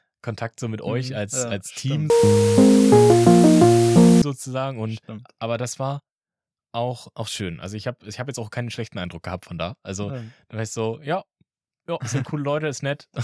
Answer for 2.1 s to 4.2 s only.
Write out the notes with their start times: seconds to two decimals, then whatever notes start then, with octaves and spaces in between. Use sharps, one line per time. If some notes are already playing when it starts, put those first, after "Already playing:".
Already playing: A#4
2.23 G#2
2.58 G#3 C4
2.92 A#2 G#4
3.10 F4
3.26 F3 A#3 F4
3.44 D#4
3.61 A#2 F4
3.96 F3 A#3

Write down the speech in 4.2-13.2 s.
sozusagen. Und, stimmt. aber das war auch, auch schön. Also ich habe ich hab jetzt auch keinen schlechten Eindruck gehabt von da. Also, ja. dann war ich so, ja, ja, sind coole Leute, ist nett,